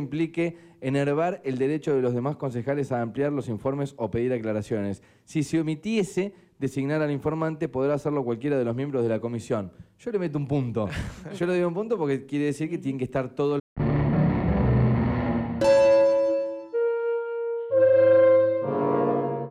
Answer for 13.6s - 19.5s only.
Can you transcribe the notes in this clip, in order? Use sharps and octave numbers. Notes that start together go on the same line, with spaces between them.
D1 D2 A#2
A2 D3 D#3 F#3
D#1 A#1
C#2 E3 G3
E1 B1 B2 A3
E2 A#2
E4 C#5 A5
A#4
A2 C5
G1 A2 C#3 A#3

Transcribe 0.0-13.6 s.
implique enervar el derecho de los demás concejales a ampliar los informes o pedir aclaraciones. Si se omitiese designar al informante, podrá hacerlo cualquiera de los miembros de la comisión. Yo le meto un punto. Yo le doy un punto porque quiere decir que tienen que estar todos